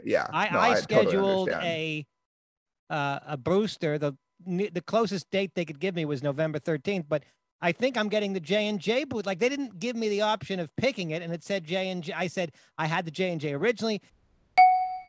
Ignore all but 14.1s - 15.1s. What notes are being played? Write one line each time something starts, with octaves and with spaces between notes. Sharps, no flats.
F#5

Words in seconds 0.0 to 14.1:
Yeah. I, No, I totally scheduled understand. a uh, a booster. The ne- the closest date they could give me was November 13th, but I think I'm getting the J and J booth. Like they didn't give me the option of picking it, and it said J and J. I said I had the J and J originally.